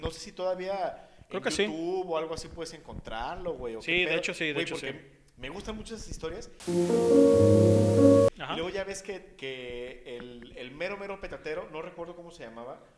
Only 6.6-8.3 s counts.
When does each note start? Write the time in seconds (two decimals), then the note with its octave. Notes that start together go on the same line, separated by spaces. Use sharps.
6.67 F3
6.89 A#3
7.10 C#4
7.32 G#2
7.54 F3
7.76 A#3
7.97 C#4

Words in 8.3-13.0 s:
Ajá. Y luego ya ves que, que el, el mero, mero petatero, no recuerdo cómo se llamaba.